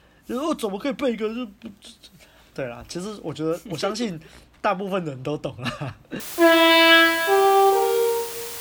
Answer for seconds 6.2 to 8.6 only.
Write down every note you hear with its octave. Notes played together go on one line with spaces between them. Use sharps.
E4
G4
A#4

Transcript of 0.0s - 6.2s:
然后怎么可以被一个就不？对啦，其实我觉得我相信大部分人都懂啦。